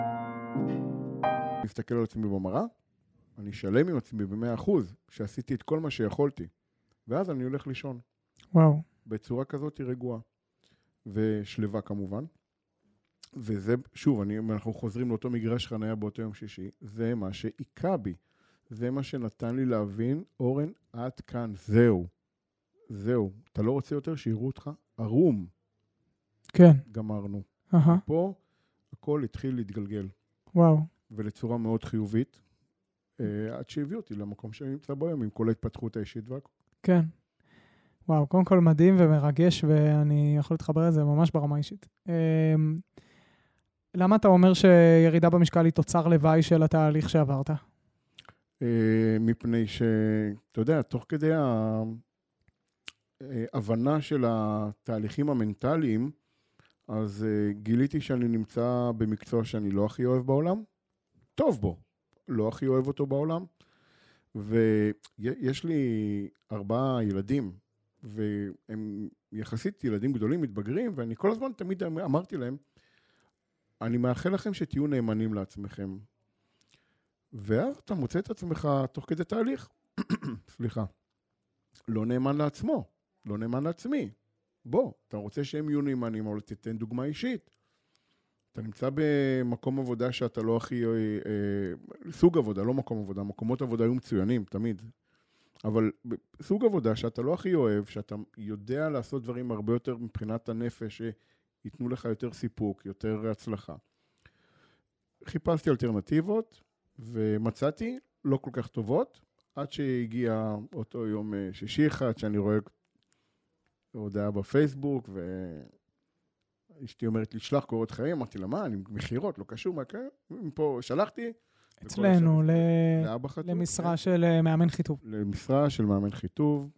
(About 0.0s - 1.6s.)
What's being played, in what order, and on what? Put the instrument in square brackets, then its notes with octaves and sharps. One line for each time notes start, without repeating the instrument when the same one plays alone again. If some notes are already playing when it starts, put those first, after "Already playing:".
Already playing: [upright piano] A#2 F5
C3 D#3 G3
D#5 G5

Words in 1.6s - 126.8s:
מסתכל על עצמי במראה, אני שלם עם עצמי במאה אחוז, שעשיתי את כל מה שיכולתי, ואז אני הולך לישון, וואו. בצורה כזאת רגועה, ושלווה כמובן. וזה, שוב, אני, אנחנו חוזרים לאותו מגרש חניה באותו יום שישי, זה מה שהיכה בי. זה מה שנתן לי להבין, אורן, עד כאן, זהו. זהו. אתה לא רוצה יותר שיראו אותך ערום. כן. גמרנו. אהה. פה הכל התחיל להתגלגל, וואו. ולצורה מאוד חיובית, אה, עד שהביא אותי למקום שאני נמצא בו היום, עם כל ההתפתחות האישית והכל. כן. וואו, קודם כל מדהים ומרגש, ואני יכול להתחבר לזה ממש ברמה האישית. אמ, למה אתה אומר שירידה במשקל היא תוצר לוואי של התהליך שעברת? אה, מפני ש... אתה יודע, תוך כדי ה... הבנה של התהליכים המנטליים, אז אה, גיליתי שאני נמצא במקצוע שאני לא הכי אוהב בעולם, טוב בו, לא הכי אוהב אותו בעולם, ויש לי ארבעה ילדים, והם יחסית ילדים גדולים, מתבגרים, ואני כל הזמן תמיד אמרתי להם, אני מאחל לכם שתהיו נאמנים לעצמכם. ואז אתה מוצא את עצמך תוך כדי תהליך, סליחה, לא נאמן לעצמו, לא נאמן לעצמי. בוא, אתה רוצה שהם יהיו נאמנים, אבל תתן דוגמה אישית. אתה נמצא במקום עבודה שאתה לא הכי... אה, אה, סוג עבודה, לא מקום עבודה, מקומות עבודה היו מצוינים, תמיד. אבל סוג עבודה שאתה לא הכי אוהב, שאתה יודע לעשות דברים הרבה יותר מבחינת הנפש, שייתנו לך יותר סיפוק, יותר הצלחה. חיפשתי אלטרנטיבות, ומצאתי לא כל כך טובות, עד שהגיע אותו יום אה, שישי אחד, שאני רואה הודעה בפייסבוק, ואשתי אומרת לי, שלח קורות חיים, אמרתי לה, מה, אני מכירות, לא קשור, מה קרה? מפה שלחתי. אצלנו, ל... למשרה של אה, מאמן חיטוב. למשרה של מאמן חיטוב,